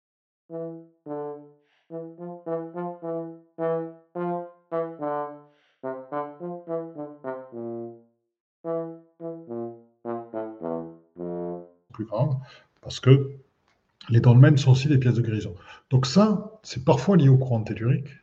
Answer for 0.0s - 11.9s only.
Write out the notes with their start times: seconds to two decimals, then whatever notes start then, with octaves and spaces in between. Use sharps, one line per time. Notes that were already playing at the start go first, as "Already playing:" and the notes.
0.50 E3
1.06 D3
1.90 E3
2.19 F3
2.46 E3
2.75 F3
3.03 E3
3.59 E3
4.15 F3
4.72 E3
5.00 D3
5.84 C3
6.12 D3
6.40 F3
6.68 E3
6.96 D3
7.24 C3
7.52 A#2
8.65 E3
9.21 E3
9.49 A#2
10.05 A#2
10.33 A2
10.61 E2
11.18 F2